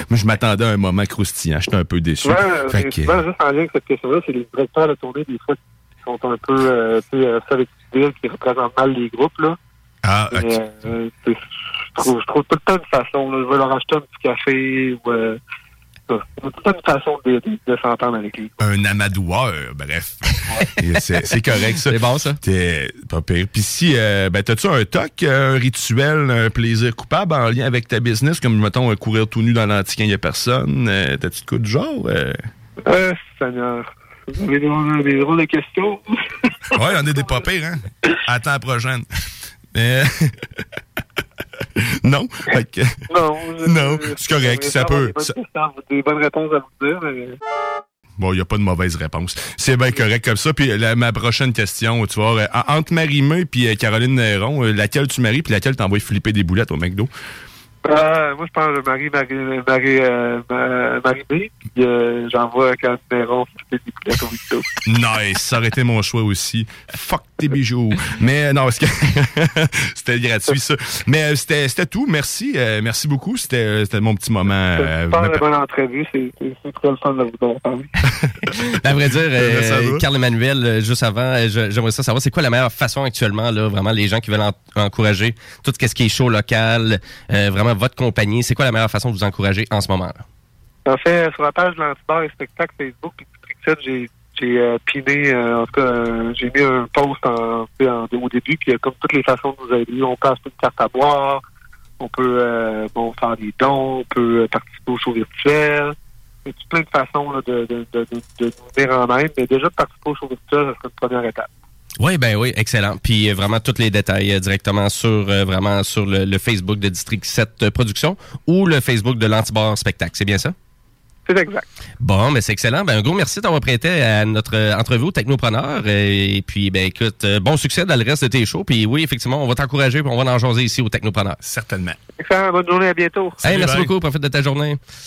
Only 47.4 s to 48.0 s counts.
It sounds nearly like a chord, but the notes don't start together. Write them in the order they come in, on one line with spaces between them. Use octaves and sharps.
A4 F5 D5 G#4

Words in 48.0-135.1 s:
Bon, il n'y a pas de mauvaise réponse. C'est bien correct comme ça. Puis la- ma prochaine question, tu vois, entre Marie-May et Caroline Néron, euh, laquelle tu maries puis laquelle t'envoies flipper des boulettes au McDo? Euh, moi, je pense que Marie, Marie, Marie, euh, Ma- Marie B. Puis, euh, j'envoie des au Victo. Nice, ça aurait été mon choix aussi. Fuck tes bijoux. Mais euh, non, parce que c'était gratuit ça. Mais euh, c'était c'était tout. Merci, euh, merci beaucoup. C'était euh, c'était mon petit moment. euh, Pas une bonne entrevue, c'est c'est- c'est très le fun de vous entendre. À vrai dire, Euh, ça euh, va? Carl Emmanuel, euh, juste avant, euh, je- j'aimerais ça savoir, c'est quoi la meilleure façon actuellement, là, vraiment, les gens qui veulent en- encourager tout ce qui est show local, euh, votre compagnie, c'est quoi la meilleure façon de vous encourager en ce moment? Là? En fait, sur la page de l'Antibar et Spectacle Facebook et District 7, j'ai j'ai euh, piné, euh, en tout cas, euh, j'ai mis un post au début, puis comme toutes les façons de nous aider. On acheter une carte à boire, on peut bon, faire des dons, on peut participer au show virtuel. Il y a plein de façons de, de, nous venir en aide, mais déjà de participer au show virtuel, ça serait une première étape. Oui, ben oui, excellent. Puis euh, vraiment tous les détails euh, directement sur euh, vraiment sur le, Facebook de District 7 Productions ou le Facebook de l'Antibar Spectacle. C'est bien ça? C'est exact. Bon, mais c'est excellent. Ben, un gros merci d'avoir prêté à notre euh, entrevue au Technopreneur. Et puis, ben, écoute, euh, bon succès dans le reste de tes shows. Puis oui, effectivement, on va t'encourager puis on va en jaser ici au Technopreneur. Certainement. Excellent, bonne journée, à bientôt. Hey, merci beaucoup, profite de ta journée.